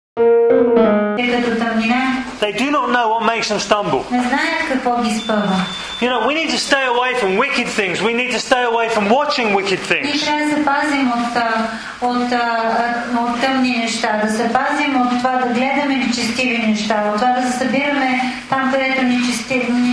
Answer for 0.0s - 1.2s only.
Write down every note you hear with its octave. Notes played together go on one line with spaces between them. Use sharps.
A#3
C4
B3
A#3
A3
G#3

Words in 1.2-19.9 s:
They do not know what makes them stumble. не знаят какво ги спъва. You know, we need to stay away from wicked things. We need to stay away from watching wicked Ние things. трябва да се пазим от, а, от, а, от тъмни неща, да се пазим от това да гледаме нечестиви неща, от това да се събираме там, където нечести,